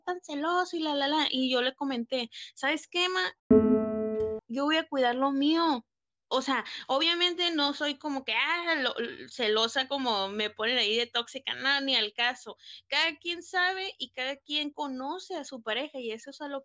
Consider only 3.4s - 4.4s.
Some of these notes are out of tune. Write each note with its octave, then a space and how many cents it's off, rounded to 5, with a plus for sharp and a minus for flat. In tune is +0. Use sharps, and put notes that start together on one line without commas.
A3 -20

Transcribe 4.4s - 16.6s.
Yo voy a cuidar lo mío o sea, obviamente no soy como que, ah, celosa como me ponen ahí de tóxica, no, ni al caso. Cada quien sabe y cada quien conoce a su pareja y eso es a lo